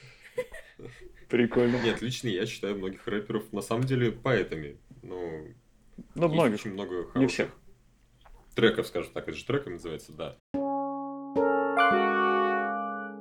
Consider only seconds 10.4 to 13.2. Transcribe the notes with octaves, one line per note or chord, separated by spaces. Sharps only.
C#4
C#4 A4 A#4
F5 C6 D6 F#6
G#3 F#4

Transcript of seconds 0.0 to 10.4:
Прикольно. Нет, лично я считаю многих рэперов на самом деле поэтами. Ну, Ну, есть многих. очень много Не хороших всех. треков, скажем так, это же треками называется, да.